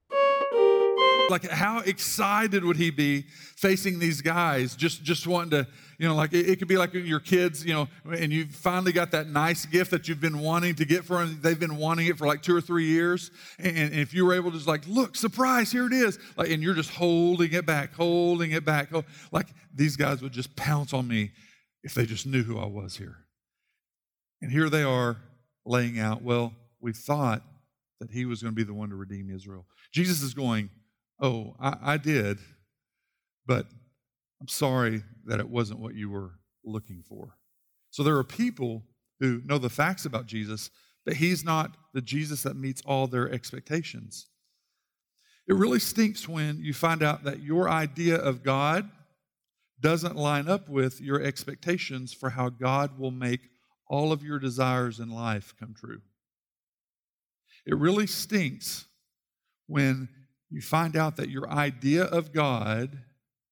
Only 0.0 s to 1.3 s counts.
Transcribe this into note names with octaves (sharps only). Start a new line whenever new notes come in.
C#5
G4 A#4
C5 C6